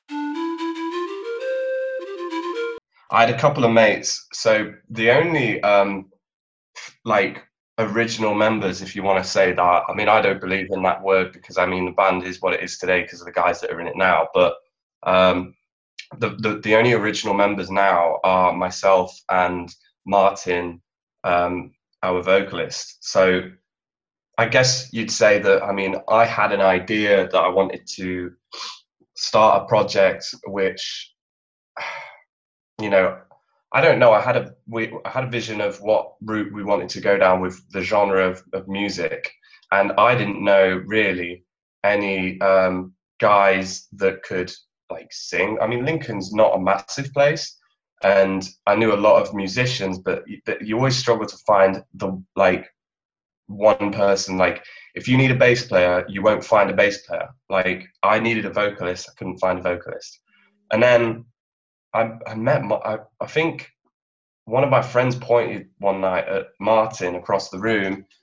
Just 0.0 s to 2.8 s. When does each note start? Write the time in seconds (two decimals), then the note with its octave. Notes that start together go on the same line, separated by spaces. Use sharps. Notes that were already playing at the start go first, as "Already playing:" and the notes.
0.09 D4
0.34 E4
0.58 E4
0.75 E4
0.91 F4
1.07 G4
1.24 A#4
1.40 C5
2.00 F4
2.06 G4
2.17 F4
2.30 E4
2.42 F4
2.54 A#4